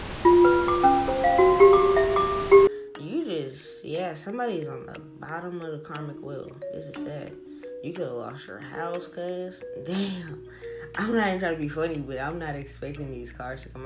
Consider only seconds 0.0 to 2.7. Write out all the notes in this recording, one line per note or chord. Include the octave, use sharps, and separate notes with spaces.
F4
B4
D6
C#4
C5
F5
F#4
G4
D6
E5
D6
G4